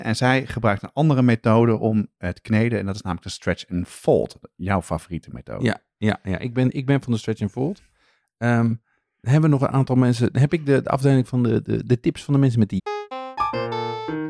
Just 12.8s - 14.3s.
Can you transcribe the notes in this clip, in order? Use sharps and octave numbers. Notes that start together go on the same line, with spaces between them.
G#4
C4
G#5 A5 D6
A#2 C5
A4
D#3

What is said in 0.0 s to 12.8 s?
En zij gebruikt een andere methode om het kneden en dat is namelijk de stretch and fold. Jouw favoriete methode. Ja, ja, ja. Ik, ben, ik ben van de stretch and fold. Ehm, hebben we nog een aantal mensen. Heb ik de, de afdeling van de, de, de tips van de mensen met de